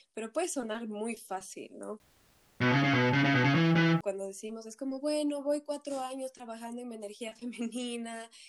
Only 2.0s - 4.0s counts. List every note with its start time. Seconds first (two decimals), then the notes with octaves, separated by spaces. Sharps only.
2.61 B2
2.72 C#3
2.84 C#3
2.93 B2
3.13 C#3
3.24 C#3
3.34 B2
3.44 C#3
3.55 E3
3.76 E3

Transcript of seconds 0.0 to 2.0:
Pero puede sonar muy fácil, ¿no?